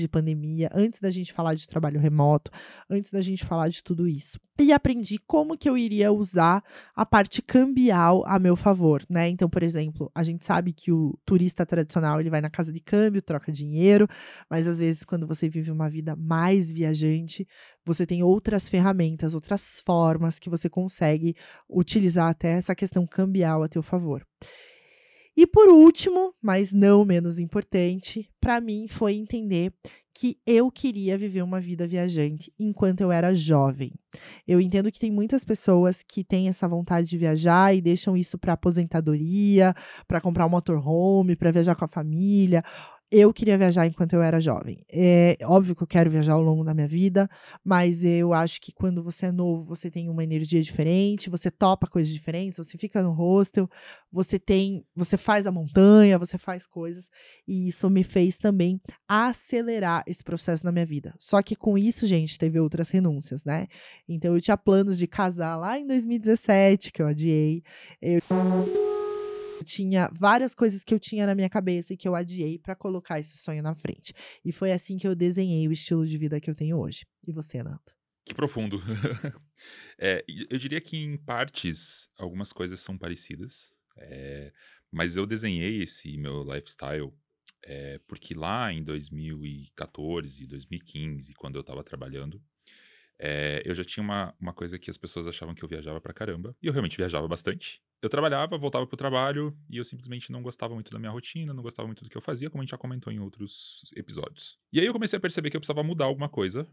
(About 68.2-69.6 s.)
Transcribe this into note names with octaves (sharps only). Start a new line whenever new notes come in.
F#3 A4
G#4
F#4
G#4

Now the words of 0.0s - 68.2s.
de pandemia, antes da gente falar de trabalho remoto, antes da gente falar de tudo isso. E aprendi como que eu iria usar a parte cambial a meu favor, né? Então, por exemplo, a gente sabe que o turista tradicional, ele vai na casa de câmbio, troca dinheiro, mas às vezes quando você vive uma vida mais viajante, você tem outras ferramentas, outras formas que você consegue utilizar até essa questão cambial a teu favor. E por último, mas não menos importante, para mim foi entender que eu queria viver uma vida viajante enquanto eu era jovem. Eu entendo que tem muitas pessoas que têm essa vontade de viajar e deixam isso para aposentadoria, para comprar um motorhome, para viajar com a família, eu queria viajar enquanto eu era jovem. É óbvio que eu quero viajar ao longo da minha vida, mas eu acho que quando você é novo, você tem uma energia diferente, você topa coisas diferentes, você fica no hostel, você tem, você faz a montanha, você faz coisas, e isso me fez também acelerar esse processo na minha vida. Só que com isso, gente, teve outras renúncias, né? Então eu tinha planos de casar lá em 2017, que eu adiei. Eu